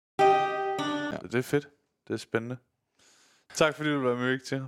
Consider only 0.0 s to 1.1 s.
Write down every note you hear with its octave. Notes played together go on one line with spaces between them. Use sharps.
G4 D#5
D4